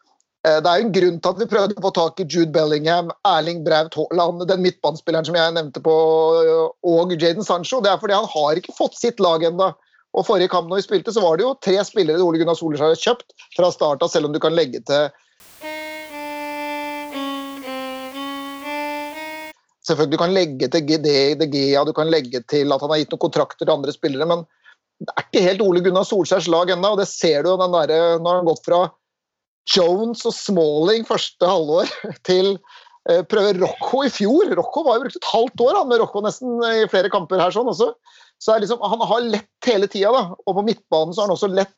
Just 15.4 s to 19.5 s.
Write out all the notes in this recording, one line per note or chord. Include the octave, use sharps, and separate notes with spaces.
D#4
D4
C#4
C4
C#4
D4
D#4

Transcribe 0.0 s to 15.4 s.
eh, det er jo en grunn til at vi prøvde å få tak i Jude Bellingham, Erling Braut Haaland, den midtbanespilleren som jeg nevnte på, og Jaden Sancho. Det er fordi han har ikke fått sitt lag ennå. Og Forrige kamp når vi spilte, så var det jo tre spillere Ole Gunnar Solskjær har kjøpt fra starta, selv om du kan legge til